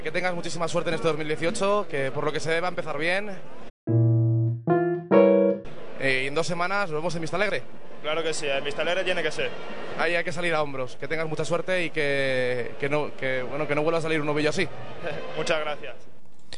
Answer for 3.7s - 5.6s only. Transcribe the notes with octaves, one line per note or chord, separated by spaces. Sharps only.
A#2 E4
E3 F4
G3 E4 A#4 B4 C#5